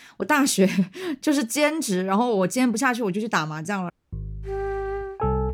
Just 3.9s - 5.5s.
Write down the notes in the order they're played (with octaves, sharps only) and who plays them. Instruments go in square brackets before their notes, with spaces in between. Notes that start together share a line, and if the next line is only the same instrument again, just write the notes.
[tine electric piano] G#1
[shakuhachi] G4
[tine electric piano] C2 A4 G#5